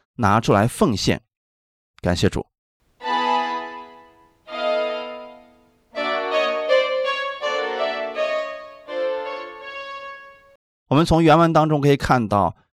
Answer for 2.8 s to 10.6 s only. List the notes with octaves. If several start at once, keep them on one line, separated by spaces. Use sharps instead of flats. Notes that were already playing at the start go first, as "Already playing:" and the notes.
B3 E4 G#4 A5 B5
B3 E4 A4 D#5 F5
A#3 D4 F#4 D5 E5
C#5 D#5
C5 D5
C#5
A#3 D4 F#4 A4 C5 D5
D5 E5
C#5 D#5
D4 F4 A4 C5 D5
C#5
C#5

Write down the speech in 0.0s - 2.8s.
拿出来奉献。感谢主，